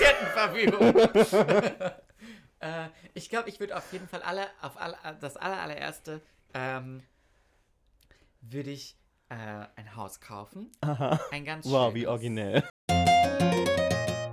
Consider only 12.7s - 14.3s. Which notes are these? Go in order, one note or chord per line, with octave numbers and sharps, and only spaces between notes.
F2 F5
F2 F5
C#4 D#4
F3 F4
A#4
F2
C#5
F2 D#5
A#2 D#5
A#2 D#5